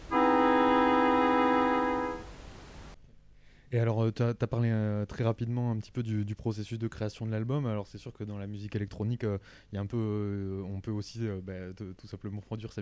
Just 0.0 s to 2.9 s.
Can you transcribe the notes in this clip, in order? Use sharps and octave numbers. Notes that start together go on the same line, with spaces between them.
B3 C4 D#4 E4 G#4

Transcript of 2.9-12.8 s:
Et alors, tu as, parlé euh, très rapidement un petit peu du, processus de création de l'album. Alors, c'est sûr que dans la musique électronique, euh, il y a un peu, euh, on peut aussi euh, bah, tout simplement produire sa